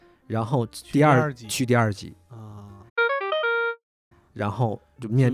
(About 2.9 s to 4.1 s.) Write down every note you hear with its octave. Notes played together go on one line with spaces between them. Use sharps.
A#4
C#5
G4
D#5
A#4